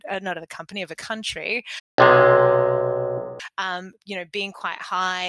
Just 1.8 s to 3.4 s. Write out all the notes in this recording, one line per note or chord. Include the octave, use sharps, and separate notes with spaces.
B1 C3 G#3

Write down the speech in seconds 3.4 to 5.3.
um, you know, being quite high.